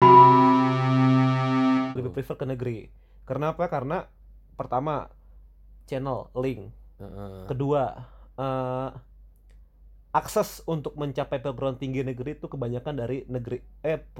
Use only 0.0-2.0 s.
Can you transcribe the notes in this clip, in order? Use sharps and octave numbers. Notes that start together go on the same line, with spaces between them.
C3 F#4 B5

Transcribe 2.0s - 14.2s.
lebih prefer ke negeri karena apa karena pertama channel link Heeh. kedua eh, akses untuk mencapai perguruan tinggi negeri itu kebanyakan dari negeri eh